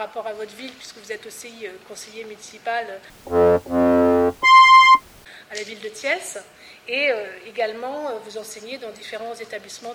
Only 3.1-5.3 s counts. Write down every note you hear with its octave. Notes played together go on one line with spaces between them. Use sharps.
F2
F2
C6